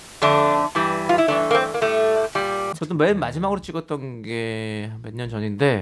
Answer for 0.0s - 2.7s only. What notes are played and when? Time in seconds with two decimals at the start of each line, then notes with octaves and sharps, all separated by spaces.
0.22 F2 D3 A3 D4
0.75 G2 E3 G3
1.09 F4
1.18 E4
1.28 G2 E3 A3 D4
1.51 A#3
1.55 C4
1.74 A#3
1.81 A2 G3 A3
2.35 A#2 G3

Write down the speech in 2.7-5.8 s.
저도 맨 마지막으로 찍었던 게몇년 전인데